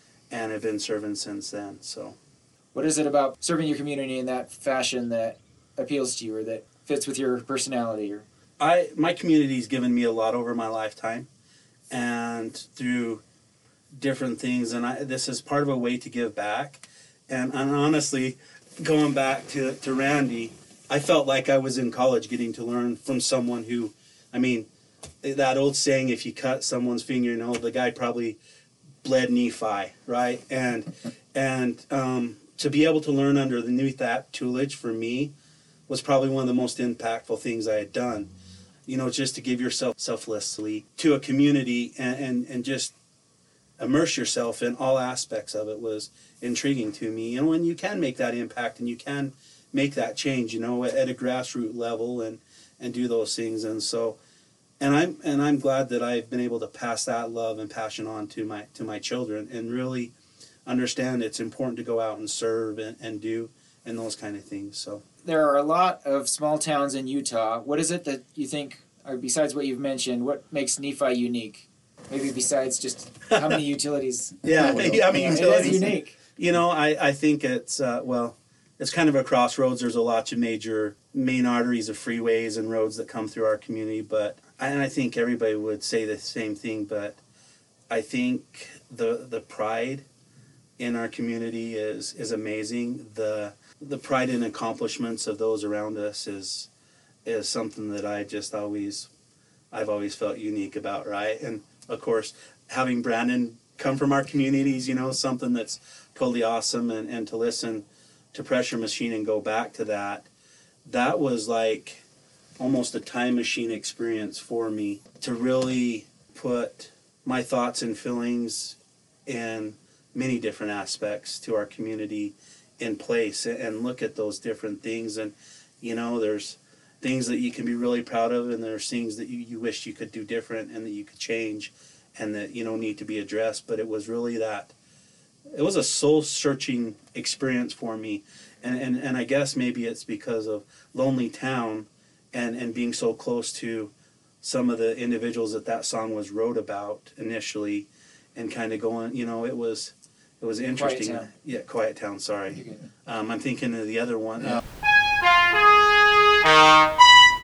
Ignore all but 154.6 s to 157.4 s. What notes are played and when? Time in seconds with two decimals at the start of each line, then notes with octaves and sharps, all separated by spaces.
154.84 G#5
155.22 F4
155.54 G#4
156.44 D#3
156.99 B5